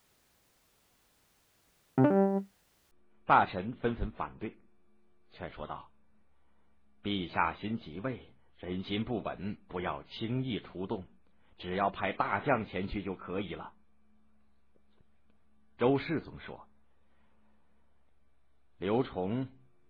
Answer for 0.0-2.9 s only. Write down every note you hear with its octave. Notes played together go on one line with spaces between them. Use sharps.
C3
D4
G3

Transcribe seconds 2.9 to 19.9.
大臣纷纷反对。劝说道：“陛下新即位，人心不稳，不要轻易出动，只要派大将前去就可以了。”周世宗说：“刘崇